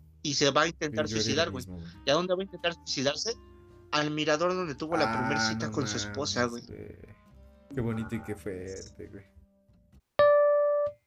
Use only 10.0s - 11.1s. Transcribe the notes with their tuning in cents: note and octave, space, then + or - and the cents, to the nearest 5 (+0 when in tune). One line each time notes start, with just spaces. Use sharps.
D5 -10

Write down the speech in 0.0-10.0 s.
Y se va a intentar Yo suicidar, güey. mismo, güey. ¿Y a dónde va a intentar suicidarse? Al mirador donde tuvo la primera Ah, cita no con su esposa, güey. Qué bonito y qué fuerte, güey.